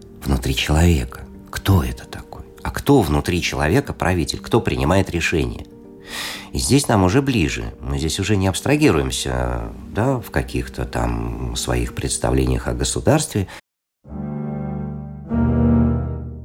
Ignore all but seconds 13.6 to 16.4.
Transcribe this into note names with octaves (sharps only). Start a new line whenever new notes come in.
D2 G3
A#1 D#2 B2 E3 G3 A#3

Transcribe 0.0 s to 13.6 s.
внутри человека. Кто это такой? А кто внутри человека правитель? Кто принимает решения? И здесь нам уже ближе. Мы здесь уже не абстрагируемся да, в каких-то там своих представлениях о государстве.